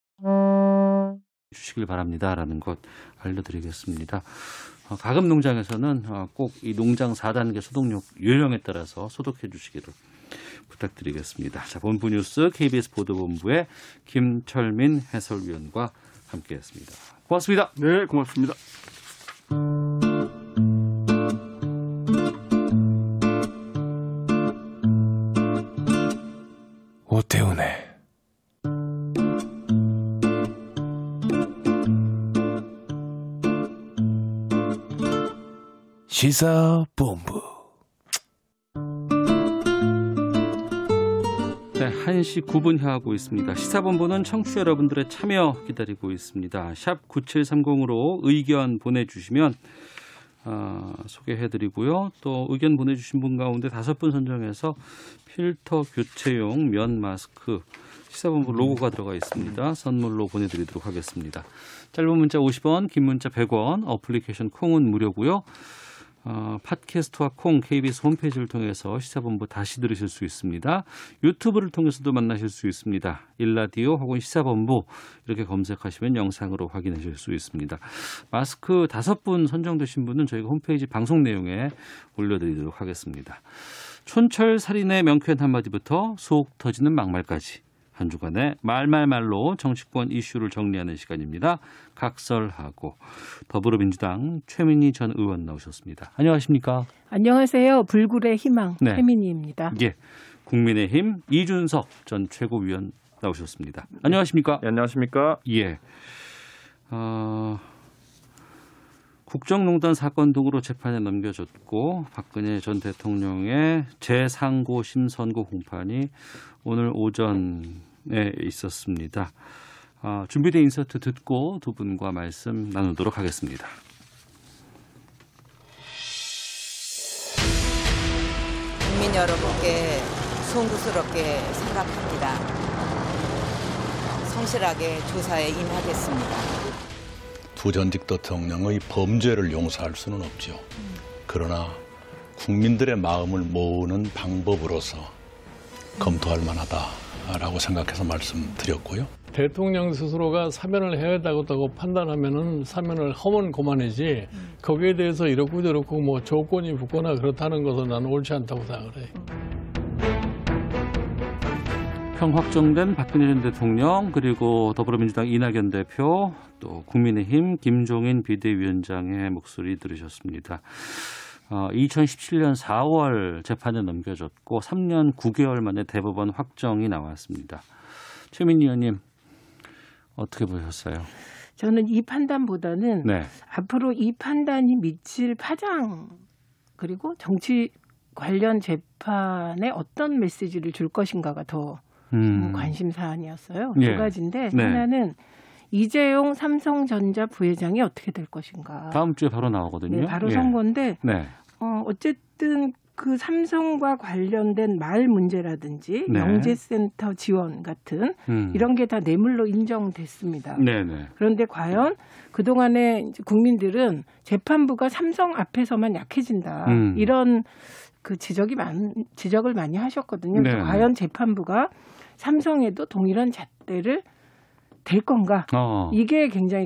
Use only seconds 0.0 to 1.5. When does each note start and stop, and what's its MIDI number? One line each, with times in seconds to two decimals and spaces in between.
0.21 1.13 55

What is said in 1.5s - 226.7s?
주시길 바랍니다라는 것 알려드리겠습니다. 어, 가금 농장에서는 어, 꼭이 농장 4단계 소독 요령에 따라서 소독해 주시기를 부탁드리겠습니다. 자, 본부 뉴스 KBS 보도본부의 김철민 해설위원과 함께했습니다. 고맙습니다. 네, 고맙습니다. 오태훈의 시사본부 네, 1시 9분 향하고 있습니다. 시사본부는 청취자 여러분들의 참여 기다리고 있습니다. 샵 9730으로 의견 보내주시면 어, 소개해드리고요. 또 의견 보내주신 분 가운데 다섯 분 선정해서 필터 교체용 면 마스크 시사본부 로고가 들어가 있습니다. 선물로 보내드리도록 하겠습니다. 짧은 문자 50원, 긴 문자 100원, 어플리케이션 콩은 무료고요. 어, 팟캐스트와 콩 KBS 홈페이지를 통해서 시사본부 다시 들으실 수 있습니다. 유튜브를 통해서도 만나실 수 있습니다. 일라디오 혹은 시사본부 이렇게 검색하시면 영상으로 확인하실 수 있습니다. 마스크 다섯 분 선정되신 분은 저희가 홈페이지 방송 내용에 올려드리도록 하겠습니다. 촌철 살인의 명쾌한 한마디부터 속 터지는 막말까지 한 주간의 말말말로 정치권 이슈를 정리하는 시간입니다. 각설하고 더불어민주당 최민희 전 의원 나오셨습니다. 안녕하십니까? 안녕하세요. 불굴의 희망 네. 최민희입니다. 예. 국민의힘 이준석 전 최고위원 나오셨습니다. 안녕하십니까? 네, 안녕하십니까? 예. 어, 국정농단 사건 등으로 재판에 넘겨졌고 박근혜 전 대통령의 재상고심 선고 공판이 오늘 오전 네, 있었습니다. 아, 준비된 인서트 듣고 두 분과 말씀 나누도록 하겠습니다. 국민 여러분께 송구스럽게 생각합니다. 성실하게 조사에 임하겠습니다. 두 전직 대통령의 범죄를 용서할 수는 없죠. 그러나 국민들의 마음을 모으는 방법으로서 검토할 만하다라고 생각해서 말씀드렸고요. 대통령 스스로가 사면을 해야 된다고 판단하면은 사면을 하면 그만이지 거기에 대해서 이렇고 저렇고 뭐 조건이 붙거나 그렇다는 것은 나는 옳지 않다고 생각을 해. 형 확정된 박근혜 전 대통령 그리고 더불어민주당 이낙연 대표 또 국민의힘 김종인 비대위원장의 목소리 들으셨습니다. 어, 2017년 4월 재판에 넘겨졌고 3년 9개월 만에 대법원 확정이 나왔습니다. 최민희 의원님 어떻게 보셨어요? 저는 이 판단보다는 네. 앞으로 이 판단이 미칠 파장 그리고 정치 관련 재판에 어떤 메시지를 줄 것인가가 더 음. 관심 사안이었어요. 예. 두 가지인데 네. 하나는 이재용 삼성전자 부회장이 어떻게 될 것인가. 다음 주에 바로 나오거든요. 네, 바로 예. 선거인데 네. 어, 어쨌든 그 삼성과 관련된 말 문제라든지 네. 영재센터 지원 같은 음. 이런 게다 뇌물로 인정됐습니다. 네네. 그런데 과연 그동안에 국민들은 재판부가 삼성 앞에서만 약해진다. 음. 이런 그 지적이 많, 지적을 많이 하셨거든요. 그래서 네. 과연 재판부가 삼성에도 동일한 잣대를 될 건가? 어. 이게 굉장히